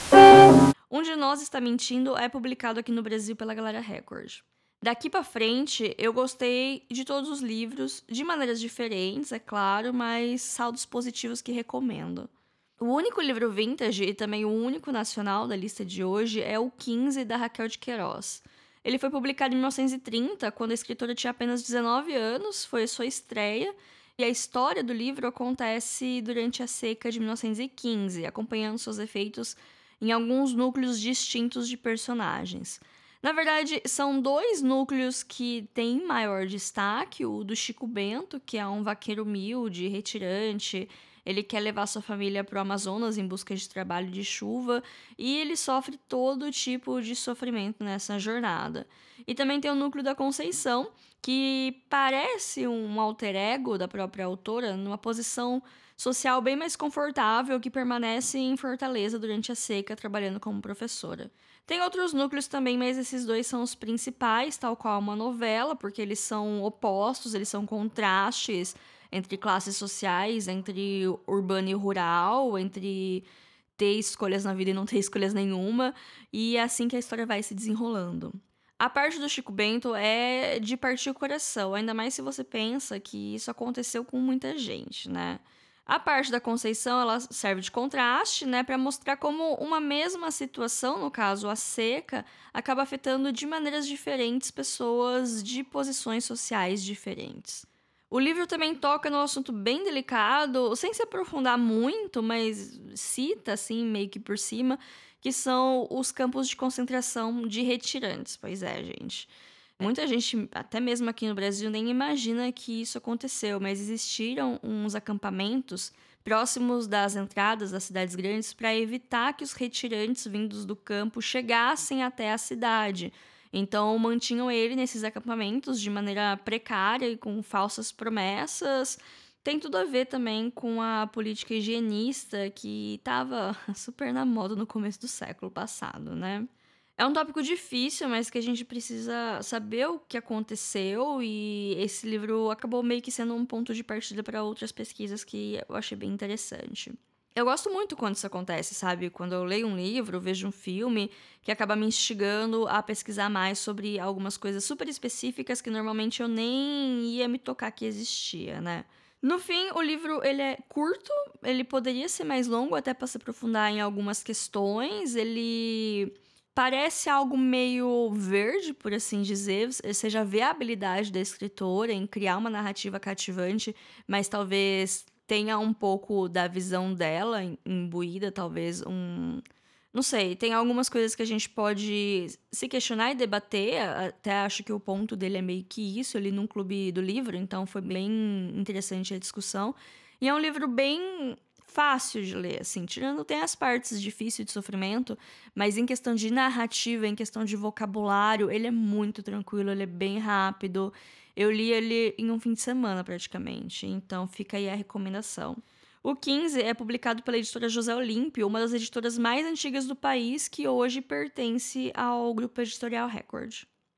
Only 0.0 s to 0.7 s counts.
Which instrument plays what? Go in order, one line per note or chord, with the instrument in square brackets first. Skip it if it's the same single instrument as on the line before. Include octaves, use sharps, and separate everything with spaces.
[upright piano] C#4 [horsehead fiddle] G4
[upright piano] C#3
F2